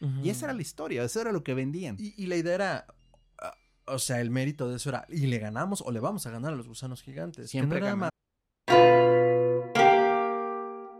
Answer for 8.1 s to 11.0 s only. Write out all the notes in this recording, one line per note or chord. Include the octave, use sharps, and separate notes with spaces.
B2 F4 B4
A#3 G4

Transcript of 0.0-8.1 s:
y esa era la historia, eso era lo que vendían. Y, y la idea era. O sea, el mérito de eso era. Y le ganamos o le vamos a ganar a los gusanos gigantes. Siempre que no era ganaba.